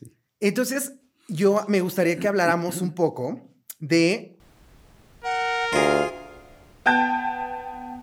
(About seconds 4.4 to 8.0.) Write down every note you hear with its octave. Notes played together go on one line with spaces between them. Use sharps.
A#4 F#5
D2 F4 G#4 F5
B3 G5 A5 G6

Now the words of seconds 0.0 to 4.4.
sí. Entonces, yo me gustaría que habláramos un poco de